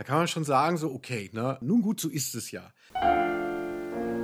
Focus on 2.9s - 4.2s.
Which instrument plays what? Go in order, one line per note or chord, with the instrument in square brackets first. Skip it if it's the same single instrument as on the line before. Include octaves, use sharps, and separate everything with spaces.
[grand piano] F#5
F3 A3 D4 F5 G5
A#2 F3 A#3 C#4